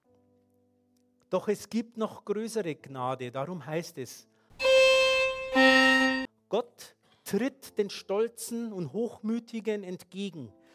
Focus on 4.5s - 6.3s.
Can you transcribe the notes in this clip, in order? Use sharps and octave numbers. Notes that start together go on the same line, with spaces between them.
C5
C4 A#5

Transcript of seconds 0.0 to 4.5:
Doch es gibt noch größere Gnade. Darum heißt es,